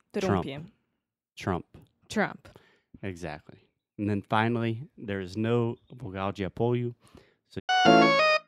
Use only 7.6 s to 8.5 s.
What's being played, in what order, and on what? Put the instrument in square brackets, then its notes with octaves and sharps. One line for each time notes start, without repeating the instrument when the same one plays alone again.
[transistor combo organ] F#5
[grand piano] E3 A3 C#4 F4 [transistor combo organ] F5
[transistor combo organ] C#5
D#5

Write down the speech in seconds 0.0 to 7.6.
Trump. Trump. Trump. Trump. Exactly. And then finally, there is no vogal de. So